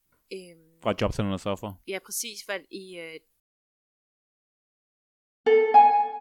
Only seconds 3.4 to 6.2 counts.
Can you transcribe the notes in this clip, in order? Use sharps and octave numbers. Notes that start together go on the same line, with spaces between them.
A4
G#5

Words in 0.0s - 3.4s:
Øh, Fra jobcenternes offer. ja, præcis, var i øh,